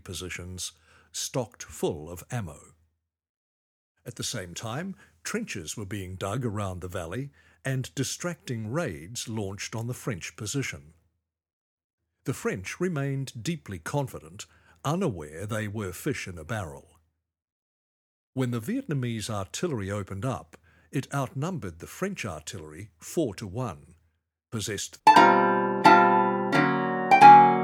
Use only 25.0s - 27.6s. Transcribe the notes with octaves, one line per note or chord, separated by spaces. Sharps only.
A5
B2 G3 C4 F4 A#5
B2 G3 C4 F4 A5
D3 F#3 A#3 C#4
G5
D3 F#3 A#3 C#4 G#5